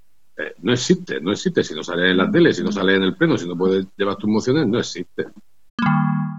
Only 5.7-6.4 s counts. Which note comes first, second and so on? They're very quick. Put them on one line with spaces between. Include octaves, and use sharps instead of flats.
A#3 G3 D#3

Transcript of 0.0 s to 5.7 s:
Eh, no existe, no existe. Si no sales en la tele, si no sales en el pleno, si no puedes llevar tus emociones, no existe.